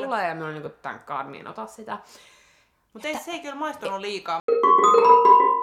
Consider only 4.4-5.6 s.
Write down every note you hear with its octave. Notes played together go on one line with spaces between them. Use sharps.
A#4
F#4 C#6
F#4
D#6
A#4 A#5
A#4 B5
F#4 B5
F#4